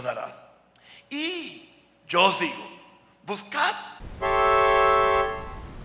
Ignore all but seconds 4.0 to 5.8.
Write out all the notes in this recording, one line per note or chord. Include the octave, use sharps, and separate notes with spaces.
G4 A4 C#5 E5 C6